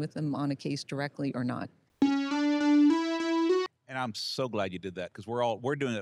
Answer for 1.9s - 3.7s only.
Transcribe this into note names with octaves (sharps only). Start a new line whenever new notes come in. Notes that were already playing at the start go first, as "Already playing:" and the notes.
C#4
D4
D4
E4
E4
F#4